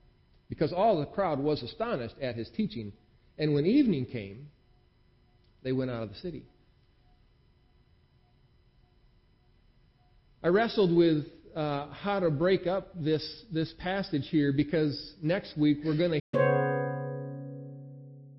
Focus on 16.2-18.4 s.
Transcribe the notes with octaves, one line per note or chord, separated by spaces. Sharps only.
C#3 B3 C5 C#5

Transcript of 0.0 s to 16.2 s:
because all the crowd was astonished at his teaching. And when evening came, they went out of the city. I wrestled with uh, how to break up this, this passage here because next week we're going to